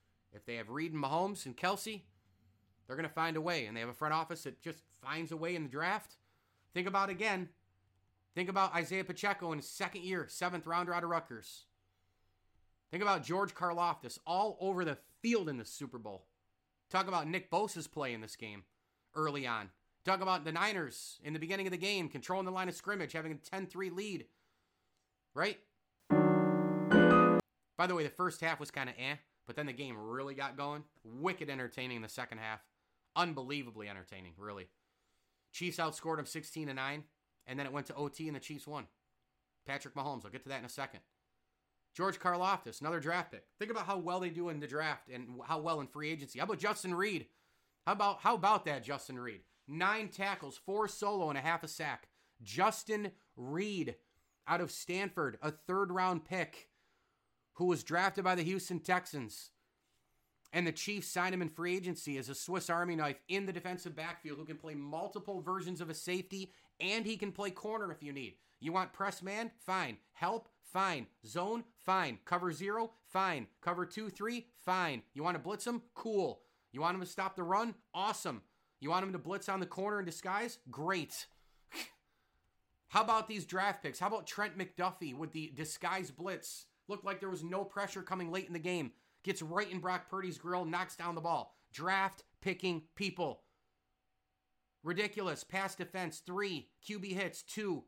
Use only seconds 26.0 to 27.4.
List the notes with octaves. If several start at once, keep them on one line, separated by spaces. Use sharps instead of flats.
D#3 F#3 D4
F3 G#3 B3 D4 F#6
D#6